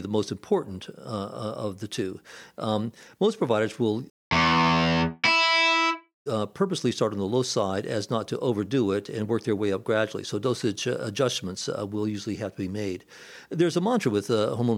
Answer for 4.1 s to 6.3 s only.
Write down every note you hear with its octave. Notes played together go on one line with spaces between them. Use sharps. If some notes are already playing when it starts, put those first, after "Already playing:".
E2
E4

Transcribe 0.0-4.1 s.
the most important uh, uh of the two. Um, most providers will